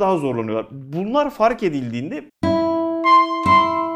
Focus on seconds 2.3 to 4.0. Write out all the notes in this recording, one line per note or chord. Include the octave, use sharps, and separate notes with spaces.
E4
C6
E4 C6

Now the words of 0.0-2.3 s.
daha zorlanıyorlar. Bunlar fark edildiğinde